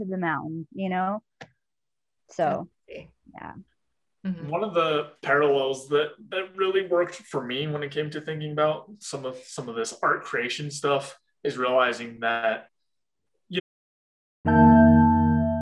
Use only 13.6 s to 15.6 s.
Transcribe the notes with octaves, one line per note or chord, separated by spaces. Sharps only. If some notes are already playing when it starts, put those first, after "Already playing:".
F2 D#3 A#3 E5 A5 G6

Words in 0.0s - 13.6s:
to the mountain, you know. So, yeah. Mm-hmm. One of the parallels that that really worked for me when it came to thinking about some of some of this art creation stuff is realizing that you